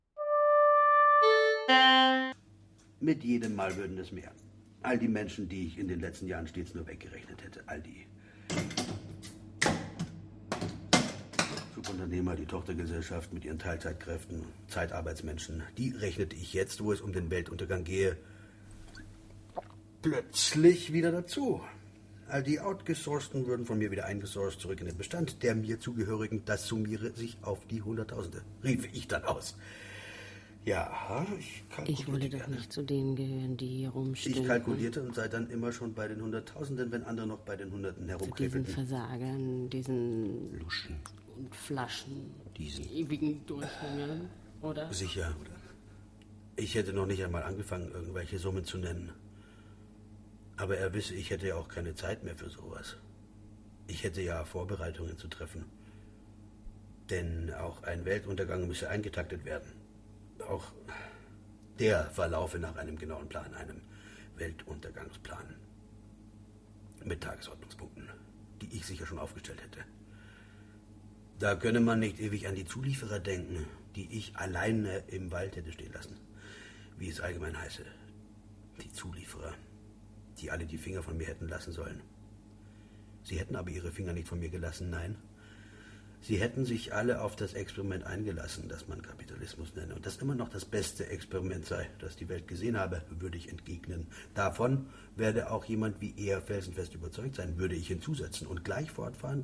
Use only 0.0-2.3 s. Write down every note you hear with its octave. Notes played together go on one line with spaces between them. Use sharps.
D5
A4
C4